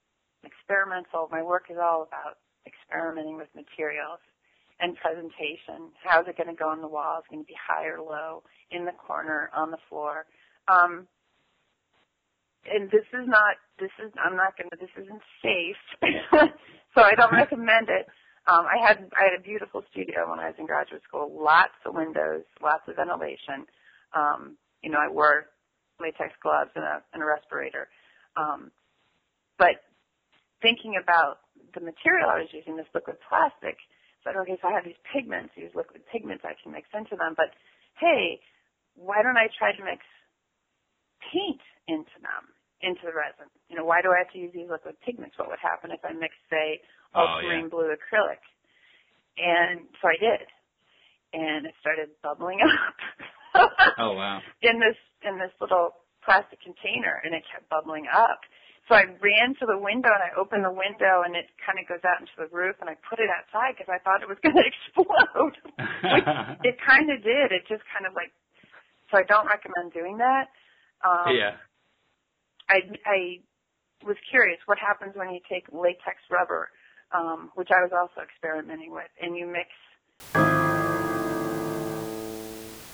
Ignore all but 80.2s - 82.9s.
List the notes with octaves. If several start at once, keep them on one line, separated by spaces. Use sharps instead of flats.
G#1 A2 D3 F3 E4 D#6 G#6